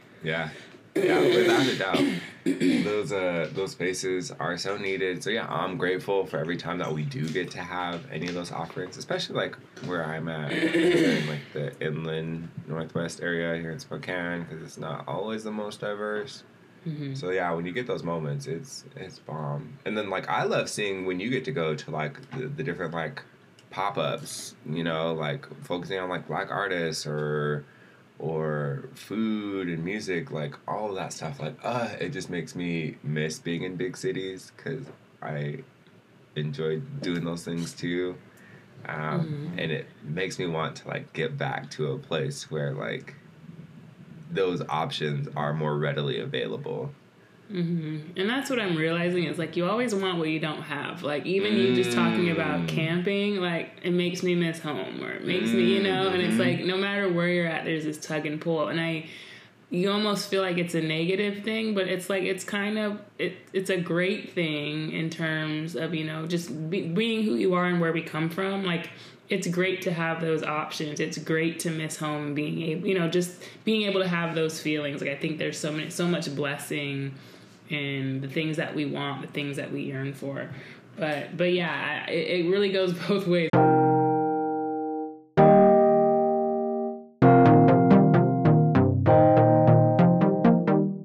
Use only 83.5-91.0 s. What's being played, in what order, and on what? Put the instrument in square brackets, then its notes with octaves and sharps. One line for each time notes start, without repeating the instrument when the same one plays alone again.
[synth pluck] C3 F3 [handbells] D#4 A#4 G5
[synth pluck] D#3 G3 [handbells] A#3 G4 D#5 G5
[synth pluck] C3 F3 [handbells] C4 F4 A#4 F5
[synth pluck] A#2 D#3
C3 F3
D#3 G3
C3 F3
A#2 D#3
G2 C3
[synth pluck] A#2 D#3 [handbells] D#4 C5 D#5 G5
[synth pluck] A#2 D#3
A#2 D#3
C3 F3
D#3 G3
F3 A#3
D#3 G3